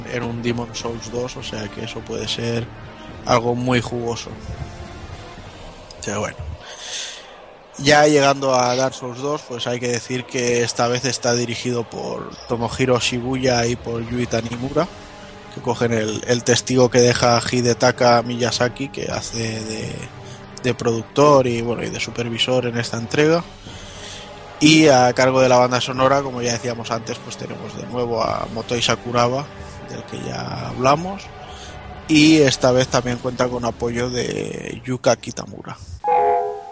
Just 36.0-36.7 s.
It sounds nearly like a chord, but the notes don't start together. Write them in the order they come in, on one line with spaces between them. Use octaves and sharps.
G#5 B4 G5 F5 G#4